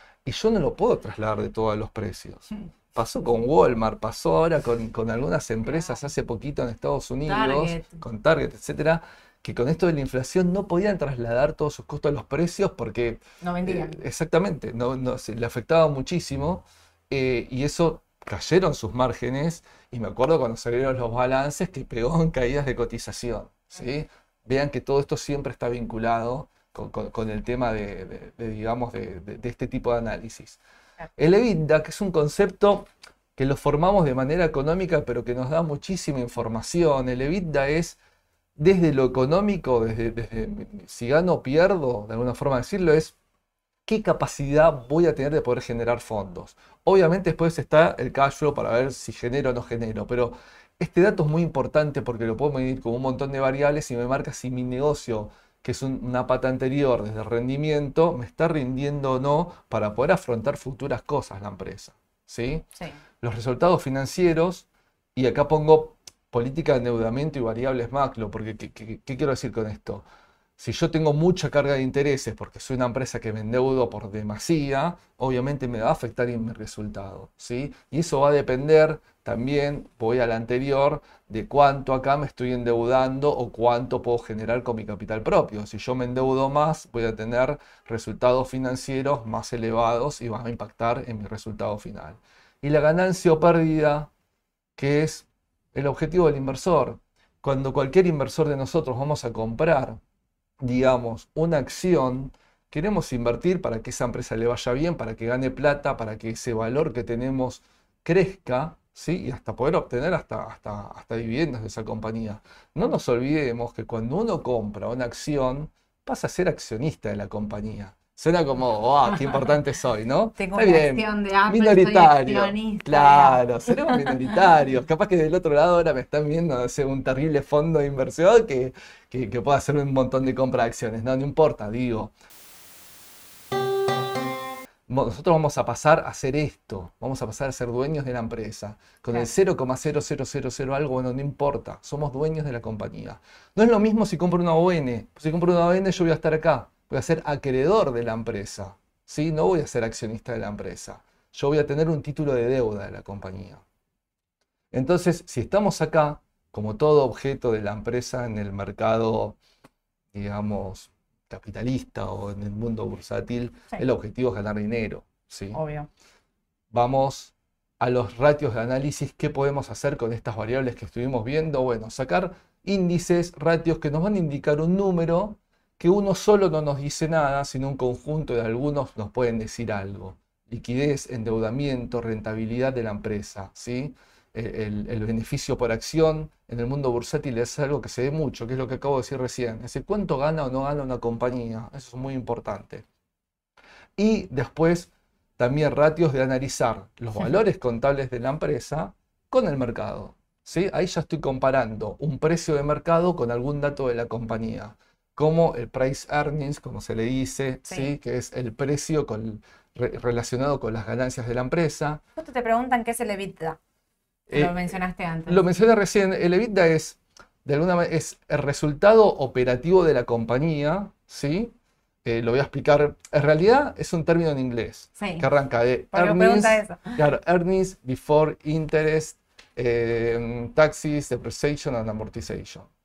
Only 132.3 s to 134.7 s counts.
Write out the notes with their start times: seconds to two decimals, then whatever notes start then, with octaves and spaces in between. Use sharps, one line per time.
133.52 G4
133.88 G4
134.15 C4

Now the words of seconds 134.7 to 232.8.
nosotros vamos a pasar a hacer esto, vamos a pasar a ser dueños de la empresa. Con el 0,0000 algo, bueno, no importa, somos dueños de la compañía. No es lo mismo si compro una ON. Si compro una ON yo voy a estar acá, voy a ser acreedor de la empresa. ¿Sí? No voy a ser accionista de la empresa. Yo voy a tener un título de deuda de la compañía. Entonces, si estamos acá, como todo objeto de la empresa en el mercado, digamos, capitalista o en el mundo bursátil, el objetivo es ganar dinero. ¿sí? Obvio. Vamos a los ratios de análisis, ¿qué podemos hacer con estas variables que estuvimos viendo? Bueno, sacar índices, ratios que nos van a indicar un número que uno solo no nos dice nada, sino un conjunto de algunos nos pueden decir algo. Liquidez, endeudamiento, rentabilidad de la empresa, ¿sí? el, beneficio por acción en el mundo bursátil es algo que se ve mucho, que es lo que acabo de decir recién. Es decir, cuánto gana o no gana una compañía. Eso es muy importante. Y después también ratios de analizar los valores contables de la empresa con el mercado. ¿sí? Ahí ya estoy comparando un precio de mercado con algún dato de la compañía, como el price earnings, como se le dice, sí. que es el precio relacionado con las ganancias de la empresa. Justo te preguntan qué es el EBITDA. Lo eh, mencionaste antes. Lo mencioné recién. El EBITDA es, de alguna manera, es el resultado operativo de la compañía, ¿sí? Eh, lo voy a explicar. En realidad es un término en inglés que arranca de earnings, earnings before interest, eh, taxes, depreciation and amortization.